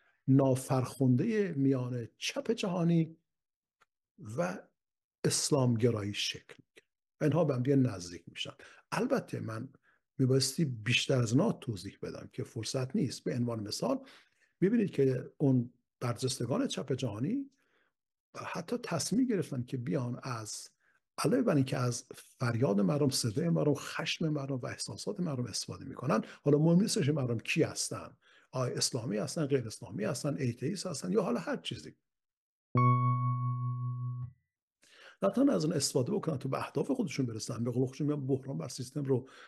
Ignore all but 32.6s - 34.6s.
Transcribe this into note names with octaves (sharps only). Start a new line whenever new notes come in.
B2 C#6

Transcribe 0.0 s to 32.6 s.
نافرخونده میان چپ جهانی و اسلامگرایی شکل می‌گیره. اینها به هم نزدیک میشن. البته من میبایستی بیشتر از اینا توضیح بدم که فرصت نیست. به عنوان مثال می‌بینید که اون برجستگان چپ جهانی حتی تصمیم گرفتن که بیان از علاوه بر اینکه از فریاد مردم صدای مردم خشم مردم و احساسات مردم استفاده می‌کنن حالا مهم نیستش مردم کی هستن. آیا اسلامی هستن غیر اسلامی هستن ایتئیست هستن یا حالا هر چیزی.